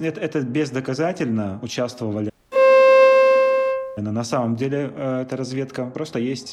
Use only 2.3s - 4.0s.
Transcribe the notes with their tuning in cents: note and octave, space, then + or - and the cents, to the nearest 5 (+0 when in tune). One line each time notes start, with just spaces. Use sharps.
C5 +20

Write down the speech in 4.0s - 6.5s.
На самом деле э, эта разведка просто есть...